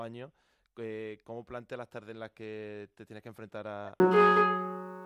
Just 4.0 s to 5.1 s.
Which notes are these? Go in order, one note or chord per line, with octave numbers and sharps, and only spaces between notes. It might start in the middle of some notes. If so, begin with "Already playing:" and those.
Already playing: F#3
G#4